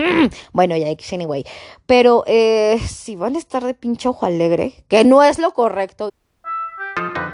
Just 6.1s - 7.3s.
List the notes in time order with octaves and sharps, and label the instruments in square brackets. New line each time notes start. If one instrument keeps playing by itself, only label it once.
[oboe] E5
G4
[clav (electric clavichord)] F3 F4 A4 [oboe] D#5
[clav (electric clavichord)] F2 D3 D#4 [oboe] B4